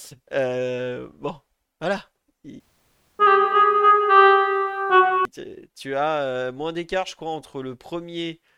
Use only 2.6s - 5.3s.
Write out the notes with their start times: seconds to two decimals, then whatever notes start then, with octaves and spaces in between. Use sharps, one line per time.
3.20 G#4
3.27 G4
3.54 G#4
3.82 G#4
4.09 G4
4.91 F#4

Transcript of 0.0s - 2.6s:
Euh, bon, voilà.